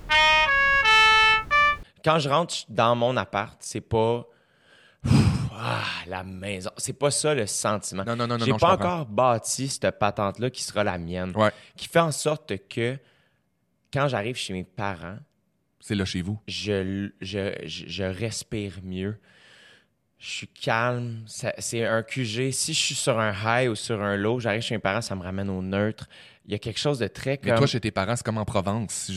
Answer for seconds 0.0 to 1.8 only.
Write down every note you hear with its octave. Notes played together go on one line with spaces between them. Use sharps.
D#4
C#5
A4
D5